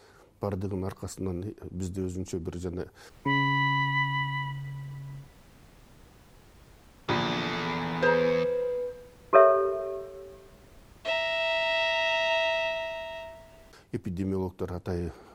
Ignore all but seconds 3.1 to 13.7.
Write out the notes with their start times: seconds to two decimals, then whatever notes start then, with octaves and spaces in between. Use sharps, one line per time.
3.25 C#3 B5
7.09 A#1 E2 D3
8.02 G#4 B4 C5 A#5
9.33 G4 A4 A#4 C#5 E5
11.05 E5 A#5